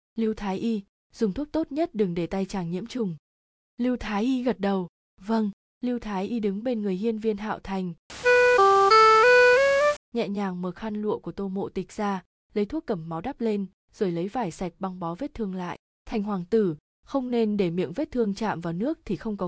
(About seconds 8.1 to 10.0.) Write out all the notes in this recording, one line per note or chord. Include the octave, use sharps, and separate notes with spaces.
B4
G4
A4
B4
C#5
D5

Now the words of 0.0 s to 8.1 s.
Lưu thái y, dùng thuốc tốt nhất đừng để tay chàng nhiễm trùng. Lưu thái y gật đầu. Vâng. Lưu thái y đứng bên người hiên viên hạo thành,